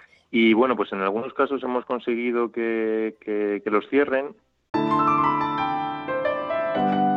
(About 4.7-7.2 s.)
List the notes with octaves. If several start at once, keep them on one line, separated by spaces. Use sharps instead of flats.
D3 A3 E4 A5
C6
E6
D6
C6
B5
A5
G5
C5
D5
E5
D3 G3 B3 D4 F#5
F#5